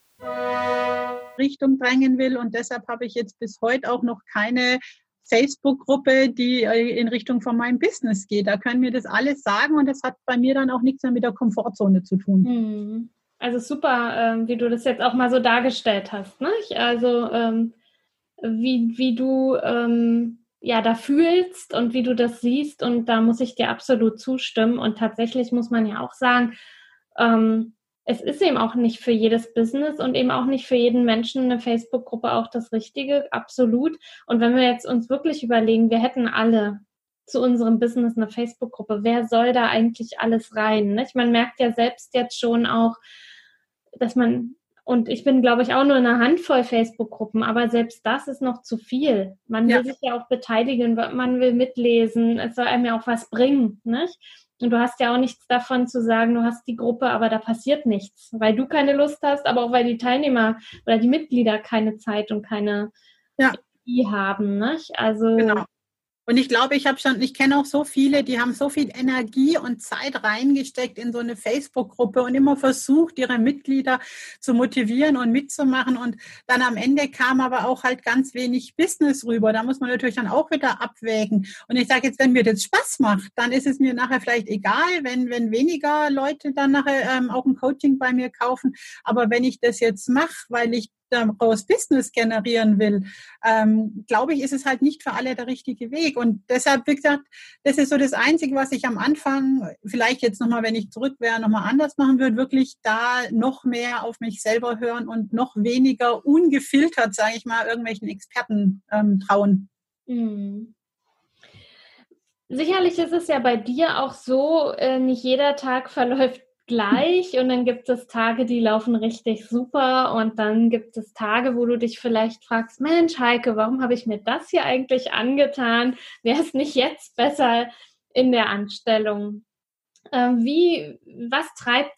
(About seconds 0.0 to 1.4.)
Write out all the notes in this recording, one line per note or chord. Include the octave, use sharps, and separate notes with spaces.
B3 B4 D#5